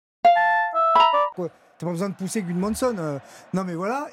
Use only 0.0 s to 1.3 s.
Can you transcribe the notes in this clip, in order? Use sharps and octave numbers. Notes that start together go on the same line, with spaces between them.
F5
A5
E5
A#5 B5
D5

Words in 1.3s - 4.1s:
Quoi. T'as pas besoin de pousser Gudmonson. euh. Non, mais voilà.